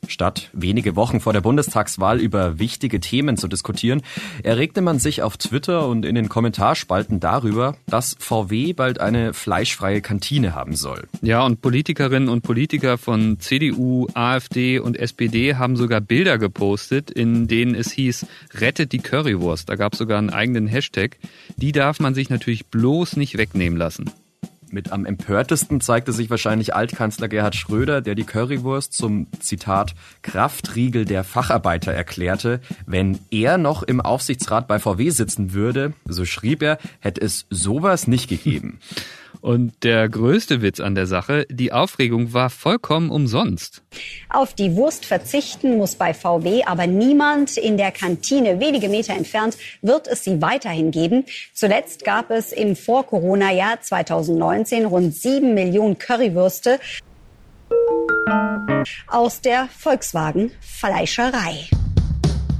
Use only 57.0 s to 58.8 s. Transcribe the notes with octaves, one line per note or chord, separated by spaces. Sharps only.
A#4 C5
E4 A5
A4 F6
G#3 A3 D#5 A5
C#3 D#4 D5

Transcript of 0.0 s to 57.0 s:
Statt wenige Wochen vor der Bundestagswahl über wichtige Themen zu diskutieren, erregte man sich auf Twitter und in den Kommentarspalten darüber, dass VW bald eine fleischfreie Kantine haben soll. Ja, und Politikerinnen und Politiker von CDU, AfD und SPD haben sogar Bilder gepostet, in denen es hieß, rettet die Currywurst. Da gab es sogar einen eigenen Hashtag. Die darf man sich natürlich bloß nicht wegnehmen lassen. Mit am empörtesten zeigte sich wahrscheinlich Altkanzler Gerhard Schröder, der die Currywurst zum Zitat Kraftriegel der Facharbeiter erklärte. Wenn er noch im Aufsichtsrat bei VW sitzen würde, so schrieb er, hätte es sowas nicht gegeben. Und der größte Witz an der Sache, die Aufregung war vollkommen umsonst. Auf die Wurst verzichten muss bei VW aber niemand. In der Kantine wenige Meter entfernt wird es sie weiterhin geben. Zuletzt gab es im Vor-Corona-Jahr 2019 rund sieben Millionen Currywürste